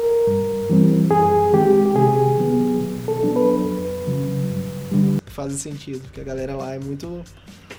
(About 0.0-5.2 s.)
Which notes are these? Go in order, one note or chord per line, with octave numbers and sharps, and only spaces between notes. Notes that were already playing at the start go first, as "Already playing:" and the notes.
Already playing: A#4
G2
E3 G3 C4
F#2 G#4
D#3 G#3 C4 G4
G4
C3 G#4
D#3 F#3 B3
B2
A4
F#3 B3 D4
B4
F2
C#3 F#3
G2
D3 G3